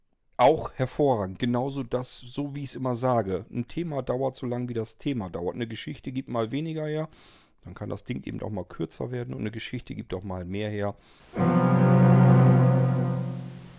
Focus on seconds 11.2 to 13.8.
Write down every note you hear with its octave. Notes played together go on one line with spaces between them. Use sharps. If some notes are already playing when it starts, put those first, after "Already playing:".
G2 C3 F3 F#3 B3